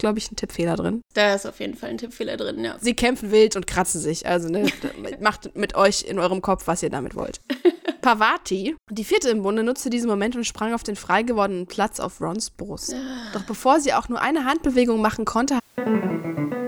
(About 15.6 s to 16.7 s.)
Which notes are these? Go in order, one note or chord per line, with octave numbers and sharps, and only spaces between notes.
B3
A3
G3
F#3
E3
E3
D3
B3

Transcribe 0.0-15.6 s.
glaube ich, ein Tippfehler drin. Da ist auf jeden Fall ein Tippfehler drin, ja. Sie kämpfen wild und kratzen sich. Also, ne, macht mit euch in eurem Kopf, was ihr damit wollt. Pavati, die vierte im Bunde, nutzte diesen Moment und sprang auf den frei gewordenen Platz auf Rons Brust. Doch bevor sie auch nur eine Handbewegung machen konnte,